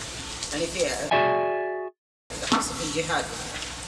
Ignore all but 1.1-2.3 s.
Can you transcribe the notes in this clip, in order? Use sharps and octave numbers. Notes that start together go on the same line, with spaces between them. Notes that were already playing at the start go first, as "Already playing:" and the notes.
F#4 G#4 D5 E5 G#5